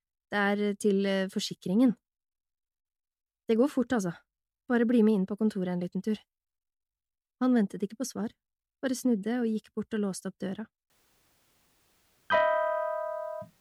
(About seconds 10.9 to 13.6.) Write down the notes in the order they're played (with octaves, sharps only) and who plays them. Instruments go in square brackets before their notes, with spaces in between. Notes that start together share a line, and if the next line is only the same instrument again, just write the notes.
[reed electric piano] D#5 E5 B5 D#6 G6